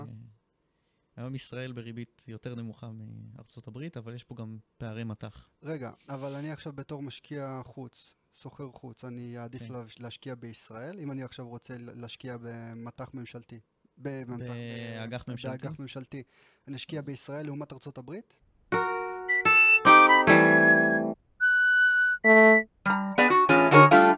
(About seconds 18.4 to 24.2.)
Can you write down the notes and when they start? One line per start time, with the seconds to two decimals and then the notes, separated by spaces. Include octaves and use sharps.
18.72 F#4 A#4
19.29 B6
19.45 A4 E7
19.85 C4 D#4 G4 D6
20.08 B5
20.27 E3 G3 A3 G#6
21.41 F#6
22.25 A3 B6
22.86 G3 A#5
23.18 B3 G#4 D5
23.30 F#4
23.49 A2 E3 C#4 F4 G#4
23.71 D3 D#4 F#4 G#4 A#4 C#5
23.91 G3 A3 D4 E4 F4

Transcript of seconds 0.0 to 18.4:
אה, היום ישראל בריבית יותר נמוכה מארצות הברית, אבל יש פה גם פערי מטח. רגע, אבל אני עכשיו בתור משקיע חוץ, סוחר חוץ, אני אעדיף כן. להש- להשקיע בישראל, אם אני עכשיו רוצה להשקיע במטח ממשלתי. באג"ח ממשלתי? באג"ח ממשלתי. אני אשקיע בישראל לעומת ארצות הברית?